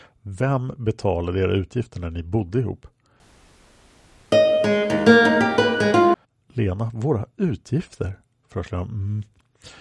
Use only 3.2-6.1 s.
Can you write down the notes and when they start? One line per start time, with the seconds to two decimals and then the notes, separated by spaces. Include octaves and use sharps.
4.32 D#5
4.64 G#3
4.90 D#2
5.06 A#3
5.25 D#4
5.41 G4
5.58 B4
5.80 G#3
5.94 F4